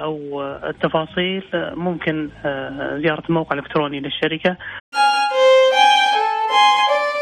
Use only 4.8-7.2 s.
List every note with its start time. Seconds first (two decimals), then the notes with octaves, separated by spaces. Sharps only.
4.94 G#5 F6
5.32 C5
5.73 G5 G#5
6.15 A4
6.50 G#5 C6
6.89 D5